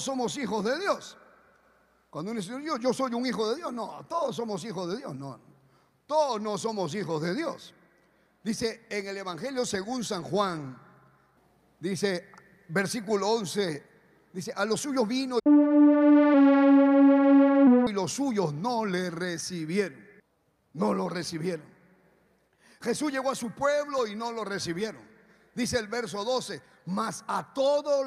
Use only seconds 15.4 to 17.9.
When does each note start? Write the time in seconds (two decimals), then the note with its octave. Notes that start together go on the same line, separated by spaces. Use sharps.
15.46 D4
16.34 C#4
17.67 B3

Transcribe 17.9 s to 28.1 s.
y los suyos no le recibieron. No lo recibieron. Jesús llegó a su pueblo y no lo recibieron. Dice el verso 12, mas a todos